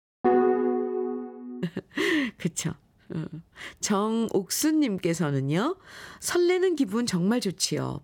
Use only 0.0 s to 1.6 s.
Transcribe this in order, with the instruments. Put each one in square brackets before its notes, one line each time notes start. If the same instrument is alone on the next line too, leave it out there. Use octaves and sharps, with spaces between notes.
[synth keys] B3 F#4 G#4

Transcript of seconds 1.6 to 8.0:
그쵸. 어. 정옥수님께서는요, 설레는 기분 정말 좋지요.